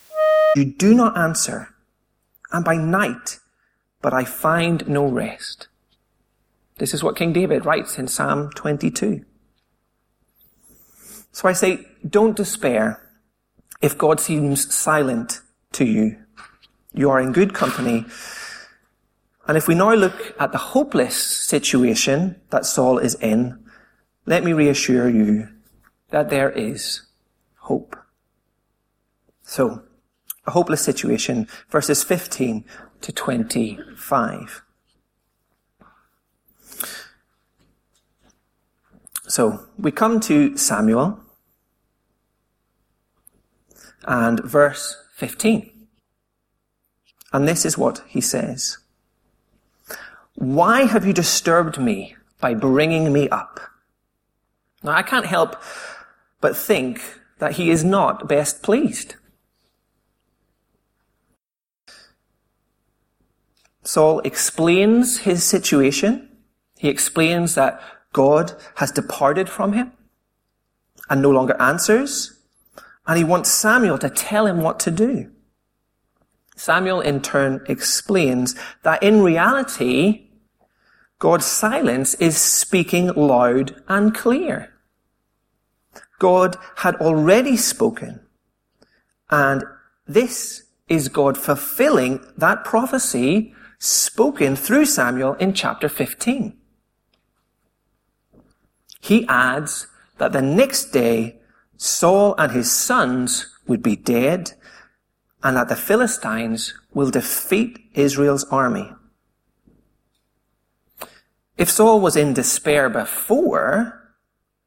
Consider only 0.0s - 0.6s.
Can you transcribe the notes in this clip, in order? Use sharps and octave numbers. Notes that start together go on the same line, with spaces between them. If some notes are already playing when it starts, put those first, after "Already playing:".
D#5